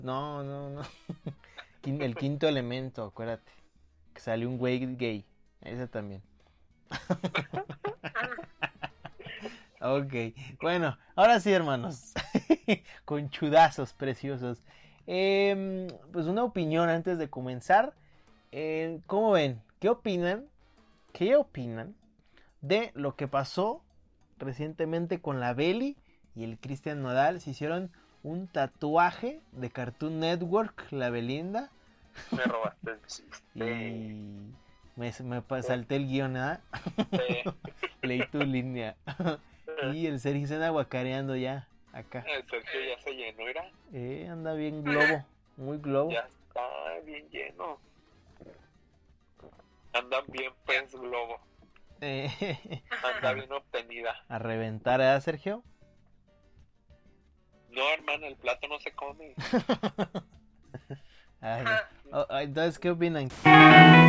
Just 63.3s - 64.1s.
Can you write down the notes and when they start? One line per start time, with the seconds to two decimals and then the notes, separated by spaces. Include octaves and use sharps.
63.46 D#3 F#4
63.54 G#4
63.60 D#4 F#4
63.70 E2 F#4 A4
63.93 B4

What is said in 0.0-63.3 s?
No, no, no. el quinto elemento, acuérdate. Que sale un güey gay. Ese también. Ok, bueno, ahora sí, hermanos. Con chudazos preciosos. Em, pues una opinión antes de comenzar. Eh, ¿Cómo ven? ¿Qué opinan? ¿Qué opinan de lo que pasó recientemente con la Belly y el Cristian Nodal? Se hicieron un tatuaje de Cartoon Network, la Belinda. Me robaste el chiste. Y me, salté el guion, ¿ah? Eh, Leí tu línea. Y el Sergio se anda guacareando ya, acá. El Sergio ya se llenó, era. Eh, anda bien globo, muy globo. Ya está bien lleno. Andan bien pez globo. Eh, Anda bien obtenida. a reventar, ¿eh, Sergio? No, hermano, el plato no se come. Ay, oh, oh, entonces, ¿qué opinan?